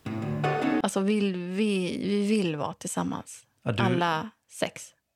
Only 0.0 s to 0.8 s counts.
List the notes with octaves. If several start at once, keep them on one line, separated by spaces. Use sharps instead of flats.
A2
D2
F4 G4 A4 C#5 D#5 F#5
B3 C#4 D#4 A4 C#5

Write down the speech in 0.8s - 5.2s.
Alltså vill, vi, vi vill vara tillsammans. Ja, du- Alla sex.